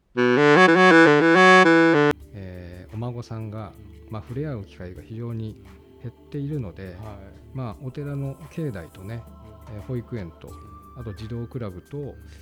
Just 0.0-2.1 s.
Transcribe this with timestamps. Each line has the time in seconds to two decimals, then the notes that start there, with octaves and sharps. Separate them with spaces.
0.17 B2
0.38 D3
0.57 F#3
0.68 E3
0.76 F#3
0.92 E3
1.07 D3
1.21 E3
1.36 F#3
1.65 E3
1.94 D3